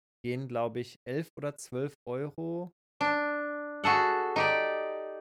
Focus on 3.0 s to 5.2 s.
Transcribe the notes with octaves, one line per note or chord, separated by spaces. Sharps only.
D4
F#4 G#4 A4 F#5
D#4 G4 D5